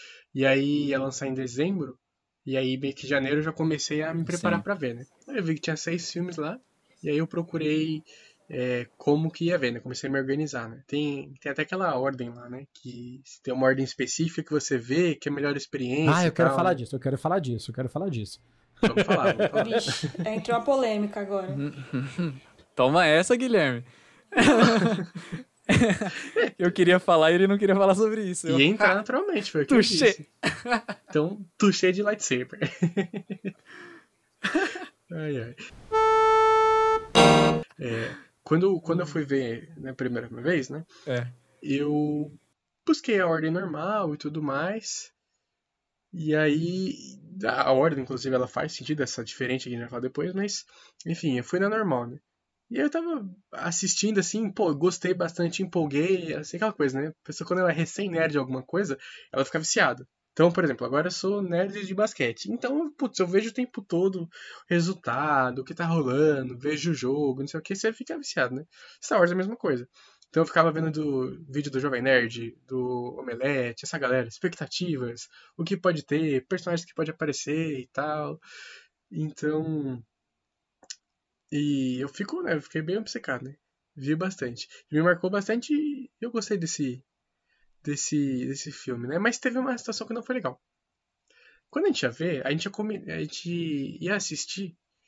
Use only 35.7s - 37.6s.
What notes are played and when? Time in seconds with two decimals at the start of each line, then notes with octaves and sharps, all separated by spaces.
35.93 A4
37.15 A#1 D#3 G3